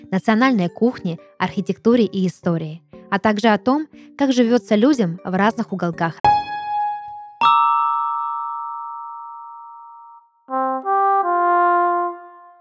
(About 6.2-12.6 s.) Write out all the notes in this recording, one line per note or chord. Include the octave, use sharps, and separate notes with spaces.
G#5
A#5 D6 E6
C4
G4
F4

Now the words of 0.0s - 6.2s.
национальной кухне, архитектуре и истории, а также о том, как живется людям в разных уголках